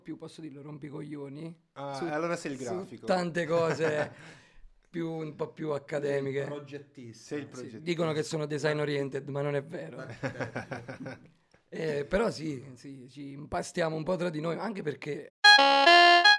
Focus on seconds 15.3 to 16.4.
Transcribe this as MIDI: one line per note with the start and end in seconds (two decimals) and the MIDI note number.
15.44 15.57 80
15.58 15.85 61
15.86 16.19 65
16.24 16.33 80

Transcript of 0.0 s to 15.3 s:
più, posso dirlo, rompicoglioni. Ah, Su- allora sei il su grafico. Tante cose più, un po' più accademiche. Progettista. Sei il Sì, progettista. dicono che sono design oriented, ma non è vero. Eh, però sì, sì, ci impastiamo un po' tra di noi, anche perché